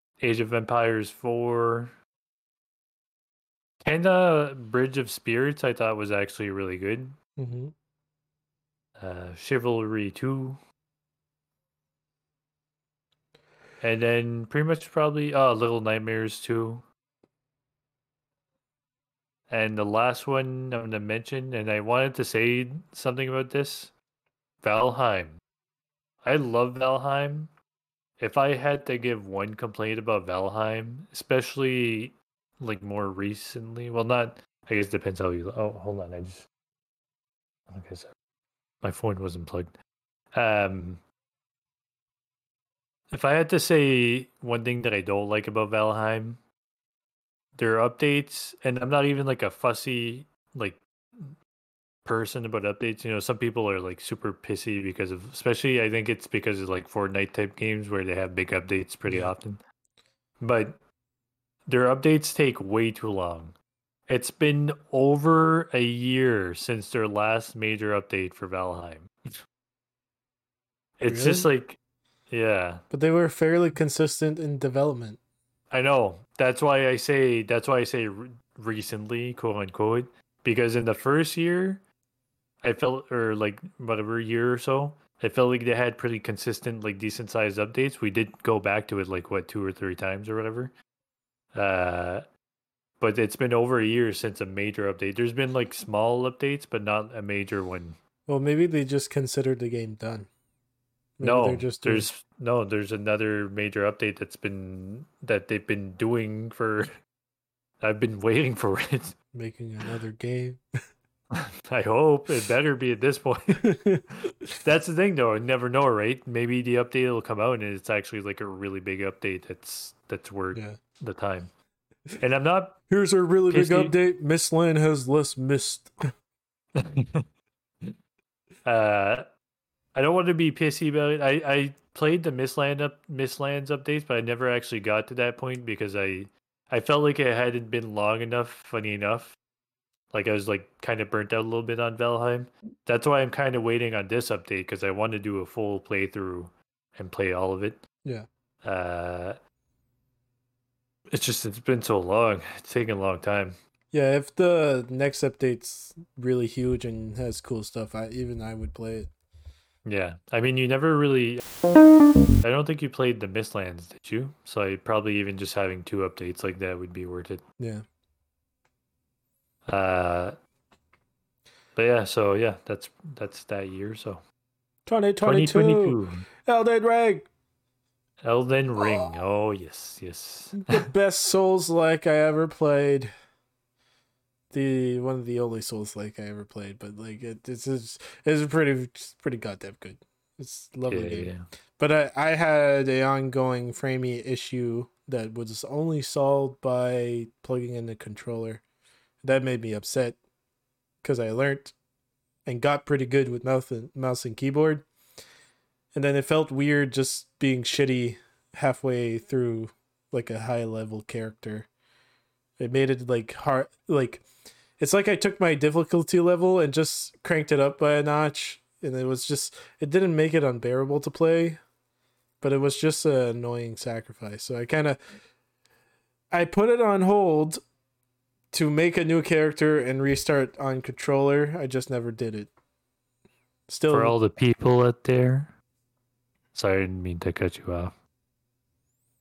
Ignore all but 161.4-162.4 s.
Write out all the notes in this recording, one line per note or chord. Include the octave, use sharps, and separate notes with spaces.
F3
D#4
D4
C#2
F#1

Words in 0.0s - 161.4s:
Age of Empires 4, Kena Bridge of Spirits, I thought was actually really good Mm-hmm. uh, Chivalry 2. And then pretty much probably uh Little Nightmares 2. And the last one I'm gonna mention, and I wanted to say something about this. Valheim. I love Valheim. If I had to give one complaint about Valheim, especially like more recently, well not I guess it depends how you oh hold on, I just okay so my phone wasn't plugged. Um, if I had to say one thing that I don't like about Valheim, their updates, and I'm not even like a fussy like person about updates. You know, some people are like super pissy because of, especially I think it's because of like Fortnite type games where they have big updates pretty Yeah. often. But their updates take way too long. It's been over a year since their last major update for Valheim. It's just like, yeah, But they were fairly consistent in development. I know. That's why I say that's why I say re- recently, quote unquote, because in the first year, I felt or like whatever year or so, I felt like they had pretty consistent, like decent sized updates. We did go back to it like what two or three times or whatever. Uh, but it's been over a year since a major update. There's been like small updates, but not a major one. Well, maybe they just considered the game done. Maybe no, they're just doing- there's no, there's another major update that's been that they've been doing for. I've been waiting for it. making another game. I hope it better be at this point. that's the thing, though. I never know, right? Maybe the update will come out and it's actually like a really big update. That's that's worth yeah. the time. And I'm not. Here's a really big update. Mistland has less mist. Uh, I don't want to be pissy about it. I, I played the Mistland up Mistlands updates, but I never actually got to that point because I I felt like it hadn't been long enough. Funny enough, like I was like kind of burnt out a little bit on Valheim. That's why I'm kind of waiting on this update because I want to do a full playthrough and play all of it. Yeah. Uh, it's just it's been so long. It's taken a long time. Yeah, if the next update's really huge and has cool stuff, I even I would play it. Yeah, I mean, you never really.